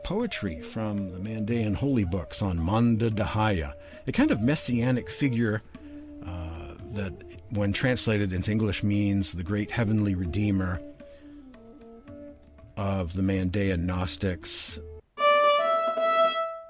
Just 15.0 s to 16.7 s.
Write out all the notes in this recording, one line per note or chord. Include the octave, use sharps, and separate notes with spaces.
D5
E5
E5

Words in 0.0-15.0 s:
poetry from the Mandaean holy books on Manda Dahaya, a kind of messianic figure uh, that, when translated into English, means the great heavenly redeemer of the Mandaean Gnostics,